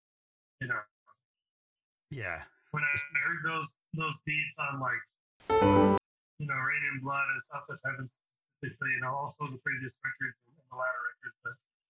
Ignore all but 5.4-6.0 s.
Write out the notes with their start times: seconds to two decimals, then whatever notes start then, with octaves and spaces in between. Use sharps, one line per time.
5.50 A4
5.61 G2 B4
5.76 G3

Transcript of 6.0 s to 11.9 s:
you know, Rain and Blood and South of Heaven specifically, you know, also the previous records and, and the latter records, but